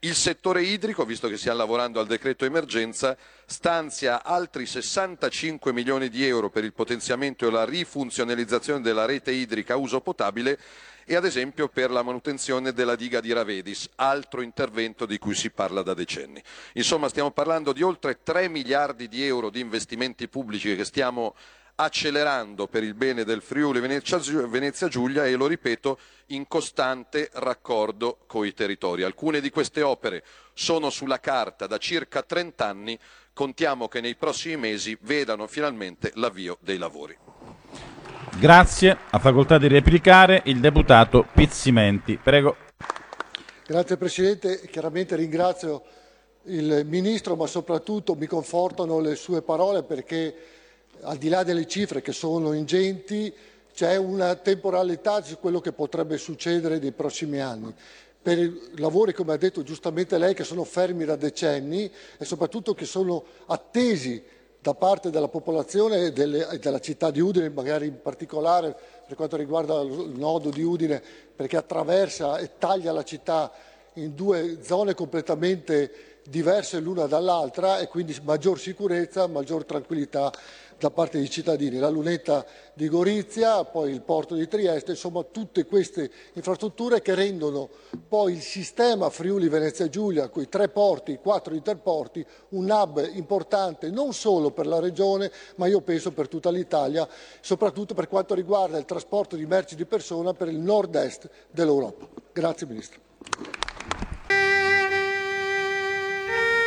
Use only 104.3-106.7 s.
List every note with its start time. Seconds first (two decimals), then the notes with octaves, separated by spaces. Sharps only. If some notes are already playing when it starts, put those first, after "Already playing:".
Already playing: G4
104.91 G4
106.30 A#4